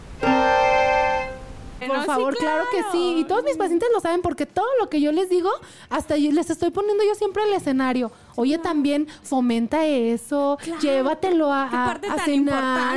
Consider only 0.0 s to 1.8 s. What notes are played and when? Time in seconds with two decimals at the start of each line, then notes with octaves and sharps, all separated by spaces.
0.23 C4 A#4 C5 D5 G5 A5